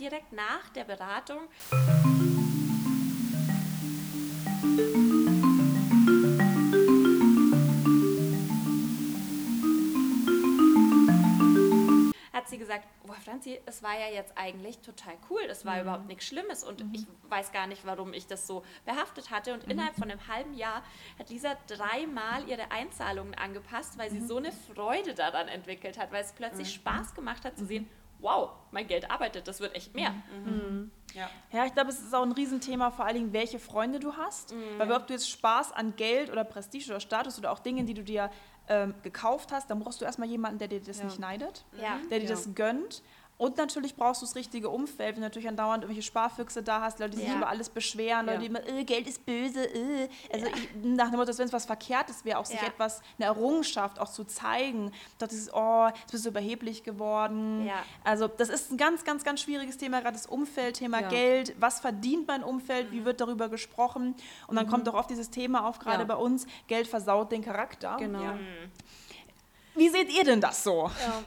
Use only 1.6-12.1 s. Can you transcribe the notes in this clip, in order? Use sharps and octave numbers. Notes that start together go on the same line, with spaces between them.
C3
D#3
C4
F4
A3
D4
A3
C4
F3
A#3
D#3
G3
G3
D4
G3
D4
D#3
G3
D4
A4
A#3
D#4
F3
C4
D3
G3
A#3
F4
D3
G3
D4
G4
C4
F4
A#3
D4
D3
A3
D4
G4
D#3
G3
A3
D4
A#3
D4
G3
D4
A#3
D#4
G3
C4
A#3
F4
C4
D#4
A3
D4
F3
A3
D4
G4
A3
D4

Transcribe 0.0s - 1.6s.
Direkt nach der Beratung